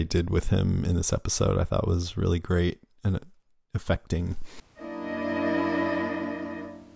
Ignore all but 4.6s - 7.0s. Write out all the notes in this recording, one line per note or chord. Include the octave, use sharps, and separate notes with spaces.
F#2 A#3 D4 E4 D#5